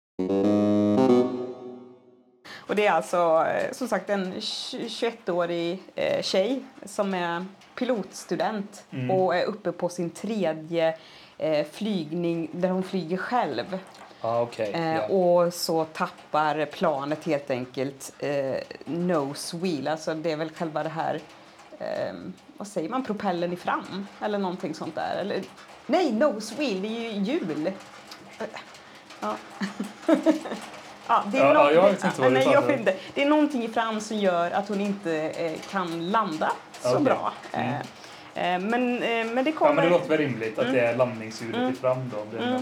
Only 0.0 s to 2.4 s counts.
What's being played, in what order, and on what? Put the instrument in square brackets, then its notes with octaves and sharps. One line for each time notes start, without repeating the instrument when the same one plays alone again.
[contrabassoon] F#2
G2
G#2
C3
B2